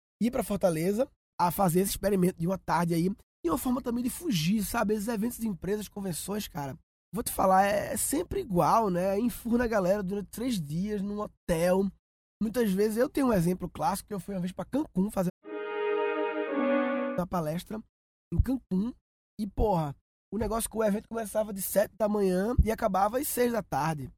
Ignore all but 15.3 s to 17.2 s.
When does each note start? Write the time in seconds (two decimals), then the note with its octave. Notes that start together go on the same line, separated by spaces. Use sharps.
15.47 D#4 G#4 A#4
16.48 B3 C#4 D4 C#5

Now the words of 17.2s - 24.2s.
uma palestra em Cancún e porra, o negócio que o evento começava de sete da manhã e acabava às seis da tarde.